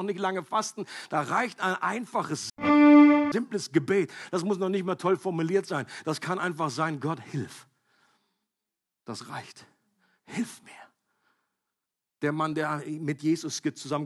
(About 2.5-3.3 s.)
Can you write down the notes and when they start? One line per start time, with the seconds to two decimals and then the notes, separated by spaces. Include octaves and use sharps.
2.61 D4